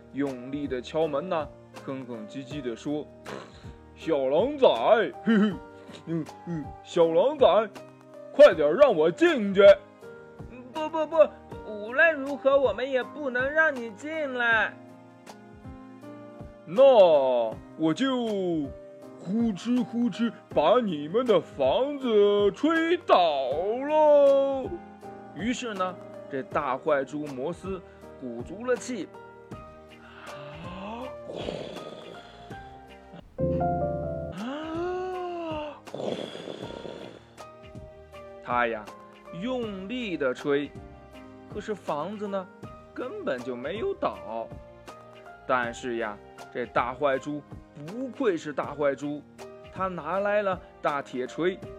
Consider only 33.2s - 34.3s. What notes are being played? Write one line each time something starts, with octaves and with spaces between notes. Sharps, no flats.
E2 D3 F3 C4 C5
F5
D5
E5